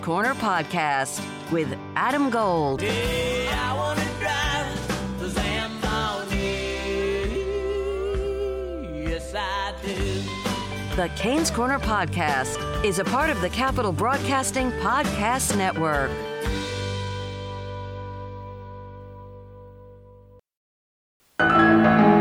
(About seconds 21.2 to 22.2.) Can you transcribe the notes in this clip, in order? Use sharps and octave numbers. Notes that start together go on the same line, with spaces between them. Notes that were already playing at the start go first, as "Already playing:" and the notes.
A1 F#6
E6
A2 G#6
A2
A1
G#3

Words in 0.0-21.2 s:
Corner podcast with Adam Gold. The Canes Corner podcast is a part of the Capital Broadcasting Podcast Network.